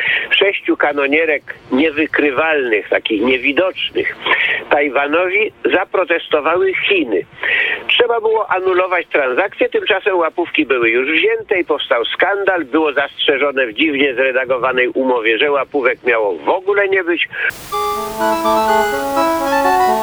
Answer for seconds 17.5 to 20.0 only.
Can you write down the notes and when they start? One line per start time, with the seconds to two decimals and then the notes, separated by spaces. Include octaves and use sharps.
17.72 G#4 D6
17.96 A3
18.20 E4 F#6
18.32 E6
18.44 A3 D6
18.56 E6
18.68 G#4 F#6
18.92 C#4
19.16 E4 E6
19.40 C#4
19.46 G#5
19.52 A5
19.64 F#4 A5
19.80 B5
19.88 A3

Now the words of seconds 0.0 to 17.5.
sześciu kanonierek niewykrywalnych, takich niewidocznych, Tajwanowi zaprotestowały Chiny. Trzeba było anulować transakcje, tymczasem łapówki były już wzięte i powstał skandal. Było zastrzeżone w dziwnie zredagowanej umowie, że łapówek miało w ogóle nie być.